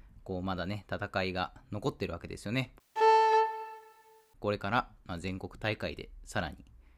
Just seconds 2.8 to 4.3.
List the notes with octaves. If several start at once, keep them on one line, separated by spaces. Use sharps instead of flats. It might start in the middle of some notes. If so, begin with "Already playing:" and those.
A4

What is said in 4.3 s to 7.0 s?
これから、まあ、全国大会でさらに、